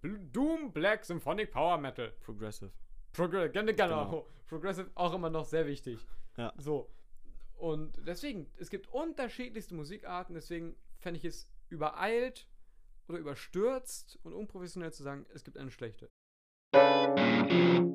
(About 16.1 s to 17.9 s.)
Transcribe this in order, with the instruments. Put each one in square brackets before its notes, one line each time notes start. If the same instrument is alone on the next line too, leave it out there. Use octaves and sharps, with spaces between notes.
[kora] C#3 D4 A4 [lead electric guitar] B4
[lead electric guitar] G2 A#2
[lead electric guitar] C3 F#3 [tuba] F3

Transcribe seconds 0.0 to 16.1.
Doom, Black, Symphonic, Power, Metal. Progressive. Progr genau, genau. Genau. Progressive auch immer noch sehr wichtig. Ja. So. Und deswegen, es gibt unterschiedlichste Musikarten, deswegen fände ich es übereilt oder überstürzt und unprofessionell zu sagen, es gibt eine schlechte.